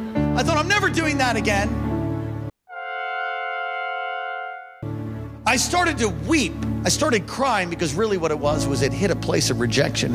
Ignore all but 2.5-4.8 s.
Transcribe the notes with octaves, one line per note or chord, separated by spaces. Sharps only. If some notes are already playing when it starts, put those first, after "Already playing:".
A4 C5 F5 F#5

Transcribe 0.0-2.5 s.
I thought, I'm never doing that again.